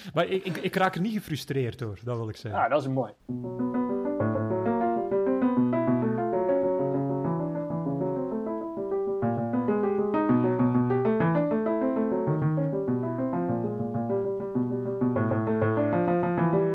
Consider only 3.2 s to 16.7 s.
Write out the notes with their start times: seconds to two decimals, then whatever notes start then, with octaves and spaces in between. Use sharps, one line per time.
3.29 B2
3.44 F#3
3.59 B3
3.74 B3
3.89 G3
4.05 D4
4.20 A2
4.35 A2
4.50 F#3
4.66 A#3
4.81 F4
4.96 G3
5.11 G3
5.26 C4
5.42 B3
5.57 B2
5.73 E4
5.87 B2
6.02 A3
6.18 F4
6.33 F#3
6.49 C#4
6.63 F#3
6.79 C#3
6.94 C#3
7.09 F#3
7.24 E3
7.39 D4
7.55 D4
7.70 E3
7.86 C#3
8.00 F#3
8.16 C4
8.31 A3
8.46 E4
8.61 E4
8.77 G3
8.91 G4
9.07 G3
9.22 A#2
9.37 A#2
9.53 B3
9.68 G#3
9.83 G4
9.98 G#3
10.14 D#4
10.29 B2
10.44 F#3
10.59 B2
10.74 B2
10.90 G4
11.05 A3
11.20 E3
11.35 D4
11.51 A3
11.66 E4
11.81 C4
11.96 A3
12.11 F#3
12.27 D#3
12.42 D#3
12.57 C#4
12.72 G3
12.88 B2
13.03 E4
13.18 C4
13.33 F3
13.49 A#2
13.64 G#3
13.79 A#2
13.94 A#2
14.09 G3
14.25 G3
14.40 G3
14.55 B2
14.70 G3
14.85 G3
15.01 B2
15.16 A2
15.31 A2
15.47 A3
15.61 A2
15.77 D4
15.93 F3
16.07 F3
16.23 F3
16.37 E3
16.53 G3